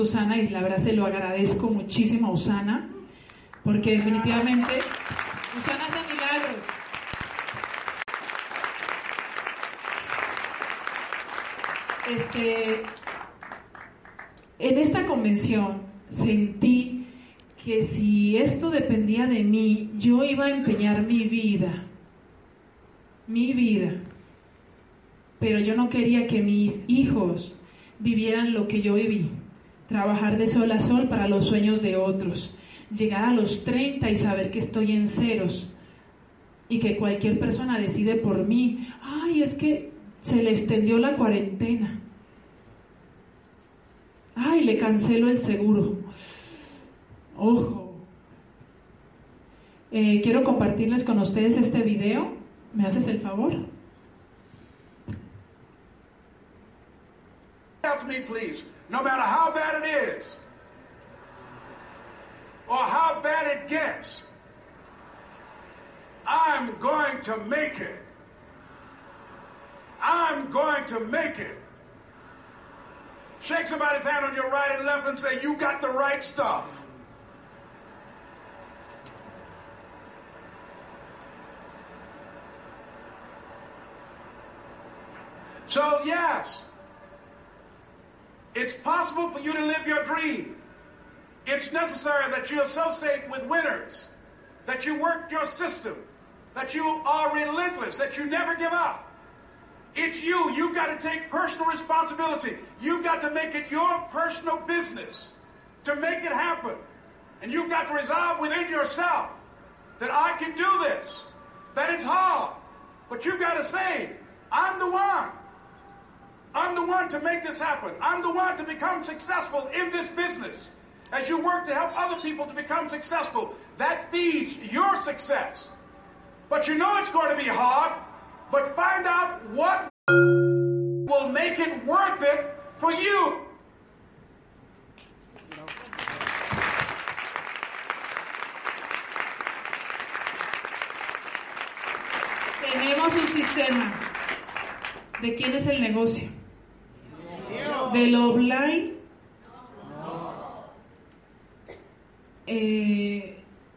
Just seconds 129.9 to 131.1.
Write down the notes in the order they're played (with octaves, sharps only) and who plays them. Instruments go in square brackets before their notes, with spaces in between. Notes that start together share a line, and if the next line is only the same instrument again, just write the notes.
[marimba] C#3 F4